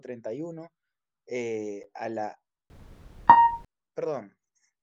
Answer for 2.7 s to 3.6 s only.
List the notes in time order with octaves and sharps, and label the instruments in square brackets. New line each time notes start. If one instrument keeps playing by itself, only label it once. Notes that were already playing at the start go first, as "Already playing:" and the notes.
[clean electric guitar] A#5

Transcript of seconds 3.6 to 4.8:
perdón,